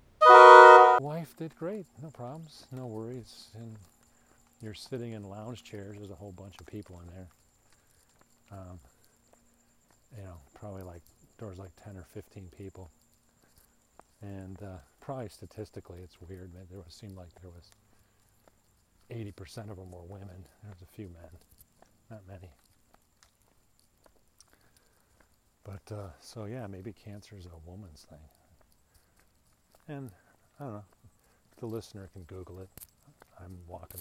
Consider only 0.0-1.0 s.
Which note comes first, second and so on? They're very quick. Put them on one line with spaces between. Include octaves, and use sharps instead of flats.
D#5 B4 F#4 A#4